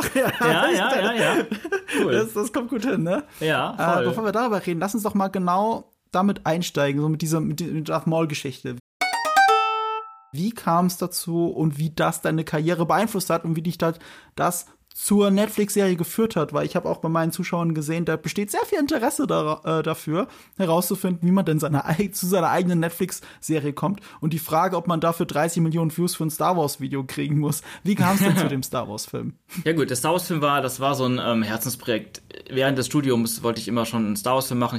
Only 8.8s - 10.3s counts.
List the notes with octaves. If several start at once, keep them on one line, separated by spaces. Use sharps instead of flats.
F#5
A#5
D#5
G5
A4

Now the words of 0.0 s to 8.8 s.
Hm. ja, ja, ja, ja. Cool. Das, das kommt gut hin, ne? ja, Äh, bevor wir darüber reden, lass uns doch mal genau damit einsteigen, so mit dieser mit der Darth Maul Geschichte.